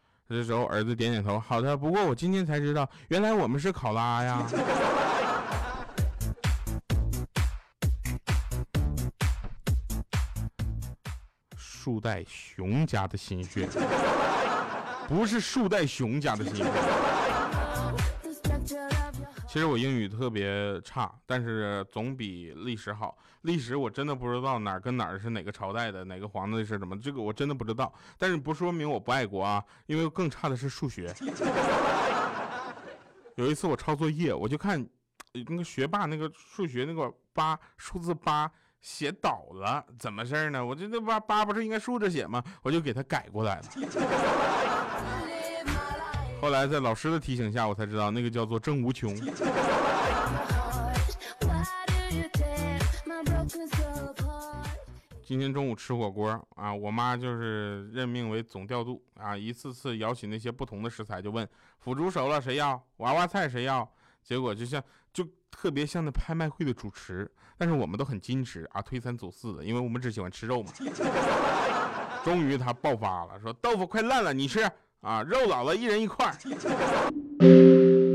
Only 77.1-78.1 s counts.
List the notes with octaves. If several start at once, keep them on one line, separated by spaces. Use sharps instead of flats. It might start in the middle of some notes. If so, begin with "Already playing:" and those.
Already playing: D4
F3 C4 G4 C5